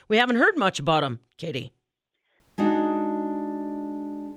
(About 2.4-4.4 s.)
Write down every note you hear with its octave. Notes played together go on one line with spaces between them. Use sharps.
G#3 D4 D#4 F#4